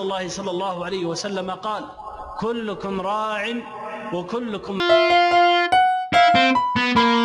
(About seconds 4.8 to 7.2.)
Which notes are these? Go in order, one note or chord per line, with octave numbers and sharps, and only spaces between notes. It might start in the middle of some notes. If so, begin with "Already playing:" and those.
Already playing: F4
E5
F5
F5
F#5
E4 F5
C4
B5
B3
A#3 B5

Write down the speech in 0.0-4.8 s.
الله صلى الله عليه وسلم قال كلكم راع وكلكم